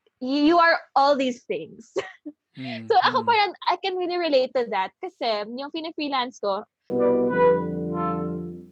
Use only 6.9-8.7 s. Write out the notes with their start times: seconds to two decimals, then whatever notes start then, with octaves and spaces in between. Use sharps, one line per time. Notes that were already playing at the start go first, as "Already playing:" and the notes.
Already playing: C2 B2 B3
6.99 B4 D5
7.29 F2 D3 G3 G4 B4
7.92 F4 A4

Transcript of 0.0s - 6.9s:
you are all these things. Mm. So ako Mm. parang, I can really relate to that kasi yung fini-freelance ko,